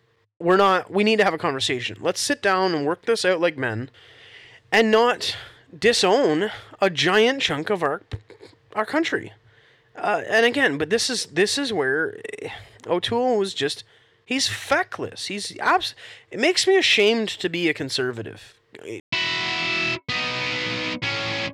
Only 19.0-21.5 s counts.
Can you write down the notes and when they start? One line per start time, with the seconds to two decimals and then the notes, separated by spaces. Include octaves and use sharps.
19.13 E4 F#4
20.09 B3 D#4
21.03 A2 C#4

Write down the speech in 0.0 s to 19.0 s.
We're not we need to have a conversation. Let's sit down and work this out like men and not disown a giant chunk of our our country." Uh, and again, but this is this is where O'Toole was just he's feckless. He's abs- it makes me ashamed to be a conservative